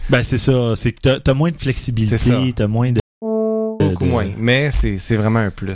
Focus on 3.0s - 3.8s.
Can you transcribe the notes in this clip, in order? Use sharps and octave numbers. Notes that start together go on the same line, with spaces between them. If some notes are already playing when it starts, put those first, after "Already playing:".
A3